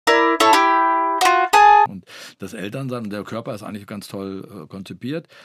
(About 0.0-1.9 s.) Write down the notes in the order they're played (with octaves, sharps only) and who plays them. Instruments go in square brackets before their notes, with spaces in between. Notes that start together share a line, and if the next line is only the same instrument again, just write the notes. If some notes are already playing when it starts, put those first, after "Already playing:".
[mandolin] E4 A#4 D5
E4 A4 C#5
E4 G4
F4 F#4
G#4 G#5 A5